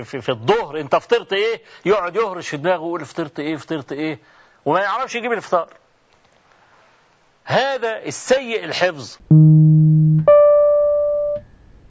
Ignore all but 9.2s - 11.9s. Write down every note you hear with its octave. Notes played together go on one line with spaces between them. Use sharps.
D#3
D5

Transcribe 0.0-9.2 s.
في, في الظهر أنت فطرت إيه؟ يقعد يهرش في دماغه ويقول فطرت إيه فطرت إيه؟ وما يعرفش يجيب الفطار. هذا السيء الحفظ